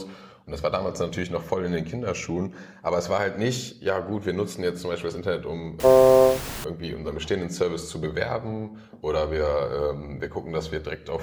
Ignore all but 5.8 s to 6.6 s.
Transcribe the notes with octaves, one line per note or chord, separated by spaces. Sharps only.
C3